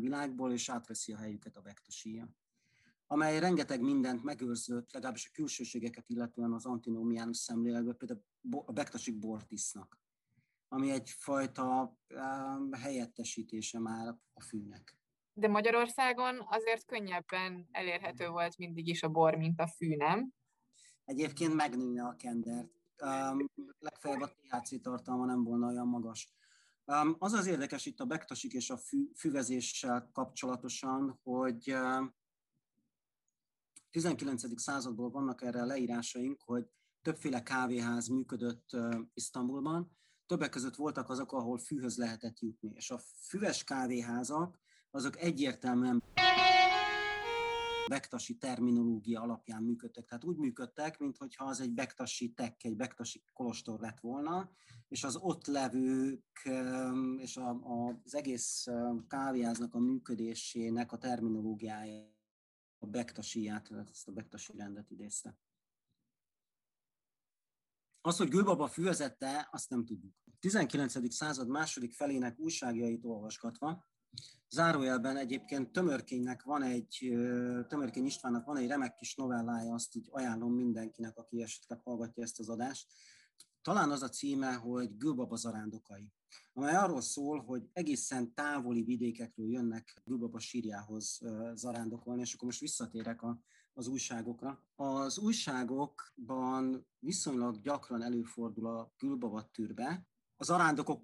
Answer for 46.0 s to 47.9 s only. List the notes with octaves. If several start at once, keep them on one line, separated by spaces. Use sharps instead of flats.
F4 F#4
F#4
G#4
A#4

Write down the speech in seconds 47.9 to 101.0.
bektasi terminológia alapján működtek. Tehát úgy működtek, mintha az egy bektasi tek, egy bektasi kolostor lett volna, és az ott levők és a, a, az egész kávéháznak a működésének a terminológiája a bektasiát, ezt a bektasi rendet idézte. Az, hogy Gülbaba fűvezette, azt nem tudjuk. 19. század második felének újságjait olvasgatva, zárójelben egyébként Tömörkénynek van egy, Tömörkény Istvánnak van egy remek kis novellája, azt így ajánlom mindenkinek, aki esetleg hallgatja ezt az adást. Talán az a címe, hogy Gülbaba zarándokai amely arról szól, hogy egészen távoli vidékekről jönnek Gülbaba sírjához zarándokolni, és akkor most visszatérek a, az újságokra. Az újságokban viszonylag gyakran előfordul a Gülbaba türbe, az arándokok